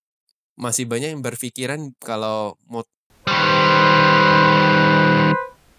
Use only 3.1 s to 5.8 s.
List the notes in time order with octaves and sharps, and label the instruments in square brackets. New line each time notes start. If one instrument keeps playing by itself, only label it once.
[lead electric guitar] D#3 G3 [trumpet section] B4 C5